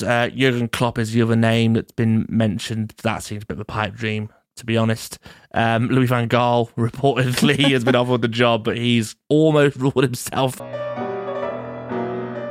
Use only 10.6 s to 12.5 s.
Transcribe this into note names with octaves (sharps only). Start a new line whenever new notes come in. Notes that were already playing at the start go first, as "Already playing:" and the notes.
Already playing: B1 C#5
D5
B2 G3 F#5
C#5
D5
E1 E5
E2 B2 F#3 A#3
D5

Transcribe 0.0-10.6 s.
Uh, Jurgen Klopp is the other name that's been mentioned. That seems a bit of a pipe dream, to be honest. Um, Louis van Gaal reportedly has been offered the job, but he's almost ruled himself